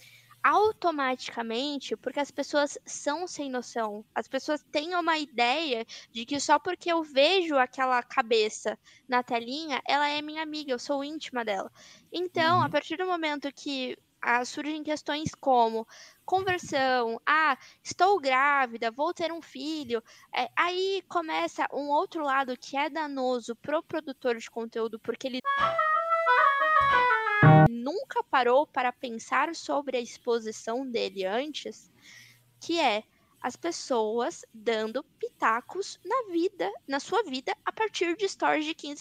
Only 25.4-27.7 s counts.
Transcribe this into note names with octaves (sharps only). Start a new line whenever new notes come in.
C#5
E5
D#5
E5
E5
B4
D#5
C#5
D#5
C#5
B4
A4
G#4
D#3 F#4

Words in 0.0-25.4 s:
automaticamente, porque as pessoas são sem noção. As pessoas têm uma ideia de que só porque eu vejo aquela cabeça na telinha, ela é minha amiga, eu sou íntima dela. Então, uhum. a partir do momento que ah, surgem questões como conversão, ah, estou grávida, vou ter um filho. É, aí começa um outro lado que é danoso pro produtor de conteúdo, porque ele